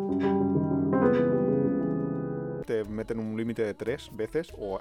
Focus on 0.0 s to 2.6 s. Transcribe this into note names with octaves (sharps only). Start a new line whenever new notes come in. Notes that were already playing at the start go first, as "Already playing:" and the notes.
Already playing: G3
F#2
G3
F#2
D#3
F#2
G3
C4
C#2 B3
E3
G3
C#3
C#2
E3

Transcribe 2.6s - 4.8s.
te meten un límite de tres veces, o